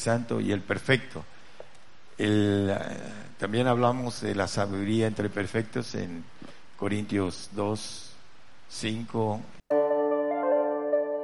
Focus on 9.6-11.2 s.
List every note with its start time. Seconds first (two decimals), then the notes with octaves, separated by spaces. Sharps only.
9.70 D3 D5
9.90 D5
10.11 D5
10.31 F5
10.43 C5
10.52 D5
10.92 D5